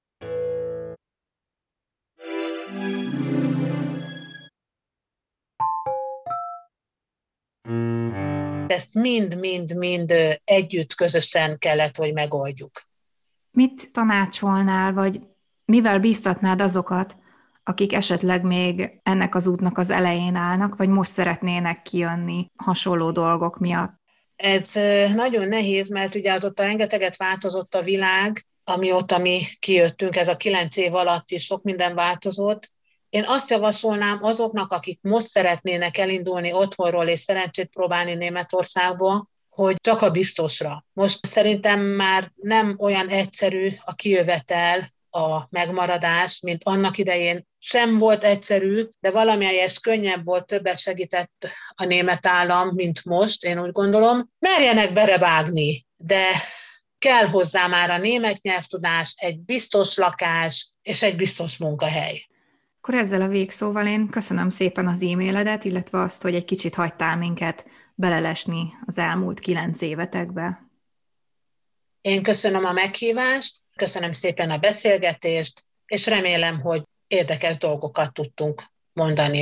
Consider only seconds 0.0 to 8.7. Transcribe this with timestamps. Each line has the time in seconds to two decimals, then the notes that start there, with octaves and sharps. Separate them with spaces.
0.21 E2 A2 E3
2.16 E4 G4 B4 D5 F5 E6
2.65 G3 B3 G4 G#5 G#6
3.03 C#3 E3 C4 D4
3.89 G#6
5.60 A5 C6
5.86 C5 G#5
6.26 F5 E6
7.65 A#2
8.13 G2 D3